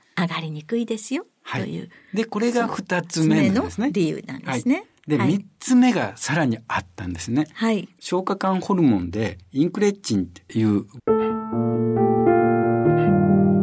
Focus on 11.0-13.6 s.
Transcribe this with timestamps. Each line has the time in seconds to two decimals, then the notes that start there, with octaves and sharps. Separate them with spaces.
11.07 A3 A4
11.30 A3
11.52 A#2
11.75 A#2
11.96 A3 G4
12.18 A3
12.26 F4
12.41 A#2
12.63 A#2
12.85 D#3 F4
13.07 G2
13.29 G3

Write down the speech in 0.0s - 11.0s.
上がりにくいですよ、はい、という。で、これが二つ目なんですね。の理由なんですね。はいで、三、はい、つ目がさらにあったんですね。はい。消化管ホルモンでインクレッチンっていう